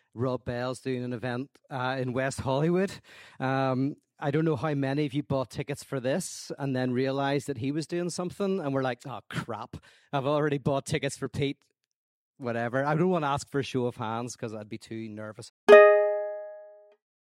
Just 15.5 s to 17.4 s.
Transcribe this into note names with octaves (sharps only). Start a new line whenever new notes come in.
G#4 D#5